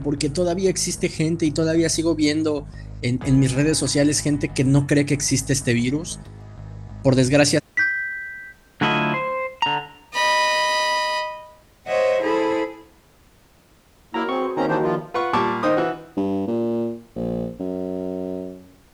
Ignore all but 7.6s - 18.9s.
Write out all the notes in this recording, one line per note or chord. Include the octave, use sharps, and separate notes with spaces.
G6 B6
D3 F#3 A3 E4 F4 D#5
C5
D3 A#5
D#5 B5
C5 C#5 D#5 E5 F#5
E4 G#4 A4 C5 B5
F#3 A#3 E4 A#4 D#5 A#5
C4 F#4 G#4 C#6
B4 C5
D#3 A#3 C4 C#4 A#5
E3 F#3 G3 D4 D#4 C5
F3 E4 F4 A#4 D5
F4 B4 F#5 C#6
A#2 G3 A5 C#6 D6
D#3 D#4 C5 D#6
E3 F#4
G2
A#2
A#1
F#2